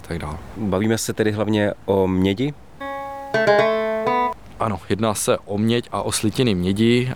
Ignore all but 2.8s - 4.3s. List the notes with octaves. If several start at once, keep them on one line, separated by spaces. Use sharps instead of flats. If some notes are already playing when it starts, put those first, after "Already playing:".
Already playing: C#4
A3
G#3
A3
B3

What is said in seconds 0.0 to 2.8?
A tak dále. Bavíme se tedy hlavně o mědi?